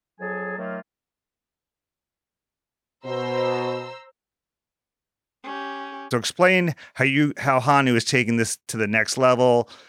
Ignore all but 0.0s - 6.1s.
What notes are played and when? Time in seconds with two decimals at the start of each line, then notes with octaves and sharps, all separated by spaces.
0.20 F2 F#3 G#4 G#5 A5
0.58 D#3 F#3 A3 A#3 F4
3.05 B2 C5 A#5 E6
5.43 C#4 G4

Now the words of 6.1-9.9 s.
So explain how you how Hanu is taking this to the next level